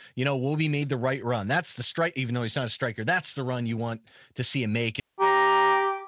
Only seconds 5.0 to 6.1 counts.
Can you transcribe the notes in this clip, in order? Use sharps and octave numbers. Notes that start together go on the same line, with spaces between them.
G4 A#5